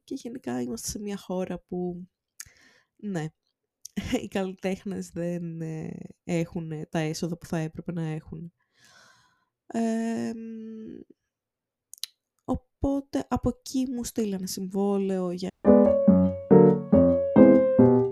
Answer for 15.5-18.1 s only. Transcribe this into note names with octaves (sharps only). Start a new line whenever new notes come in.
G#3 B3 D5
C#5
F#2
D3 F#3 A#3
F2 C#5
C3 E3 G#3 B3 C5
B2 G4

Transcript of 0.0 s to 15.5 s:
και γενικά είμαστε σε μια χώρα που, ναι, οι καλλιτέχνες δεν ε, έχουν τα έσοδα που θα έπρεπε να έχουν. Ε, Οπότε από εκεί μου στείλανε συμβόλαιο για